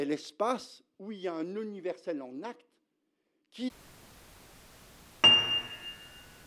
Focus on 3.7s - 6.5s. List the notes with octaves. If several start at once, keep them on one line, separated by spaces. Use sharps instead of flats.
F7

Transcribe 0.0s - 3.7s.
et l'espace où il y a un universel en acte qui